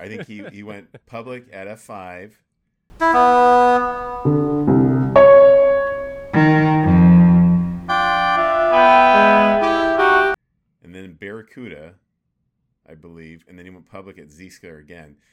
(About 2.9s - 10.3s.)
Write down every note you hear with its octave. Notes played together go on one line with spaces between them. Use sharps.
E4
B3
D3
C2
C#5
D#3
F2
D4 F4 G5
F4 E5
B3 G5
G#3
E4 G4
D#4 F#4 G4